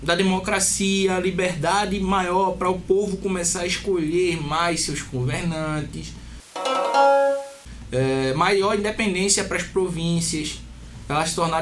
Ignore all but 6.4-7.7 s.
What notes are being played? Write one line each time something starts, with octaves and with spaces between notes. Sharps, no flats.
F#3
C4
F#3
A#3
C#4